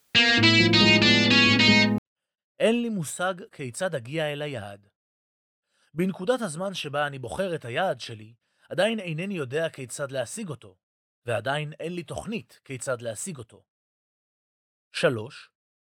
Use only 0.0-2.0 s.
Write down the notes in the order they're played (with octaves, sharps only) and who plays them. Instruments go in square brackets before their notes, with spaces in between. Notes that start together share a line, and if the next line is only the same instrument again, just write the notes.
[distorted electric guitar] A#3 [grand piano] B3
[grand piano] A2
[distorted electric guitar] E4
[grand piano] F3
[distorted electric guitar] D#4
[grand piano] G#3
[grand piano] B3 [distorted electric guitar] D4
[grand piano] B3
[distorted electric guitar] C#4
[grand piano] A2
[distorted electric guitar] D#4
[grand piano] G#3